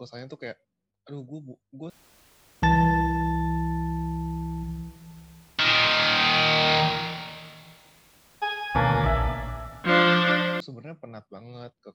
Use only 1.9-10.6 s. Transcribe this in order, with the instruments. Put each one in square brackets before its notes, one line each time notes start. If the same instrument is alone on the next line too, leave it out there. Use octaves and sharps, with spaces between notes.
[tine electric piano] C2 E3 A5 A6
[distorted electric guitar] A#2 D#3
[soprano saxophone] G#5
[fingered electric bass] D2 B2 D#3 [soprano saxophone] A#3 [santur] C#4 D4 D5
[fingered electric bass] A#1 [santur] D5 E5
[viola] F3 D4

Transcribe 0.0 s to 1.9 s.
kesahnya tuh kayak aduh gue gue